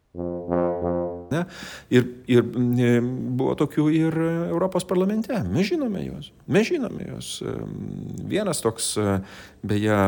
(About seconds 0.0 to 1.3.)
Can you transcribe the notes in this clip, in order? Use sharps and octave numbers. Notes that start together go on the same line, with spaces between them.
F2
F2
F2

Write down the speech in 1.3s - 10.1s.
ne? Ir, ir buvo tokių ir Europos parlamente. Mes žinome juos. Mes žinome juos. Vienas toks, beje,